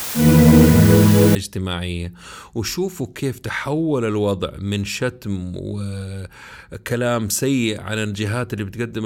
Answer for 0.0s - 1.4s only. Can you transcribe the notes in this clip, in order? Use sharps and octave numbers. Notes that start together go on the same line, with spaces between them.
E2 D#3 A#3 B4
G#2 E3 G#3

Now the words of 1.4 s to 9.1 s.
اجتماعية وشوفوا كيف تحول الوضع من شتم وكلام سيء على الجهات اللي بتقدم